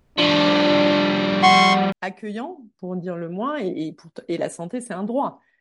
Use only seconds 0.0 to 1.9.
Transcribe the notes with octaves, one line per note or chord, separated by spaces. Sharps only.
F3 G3 D4
F#5 C6 C#6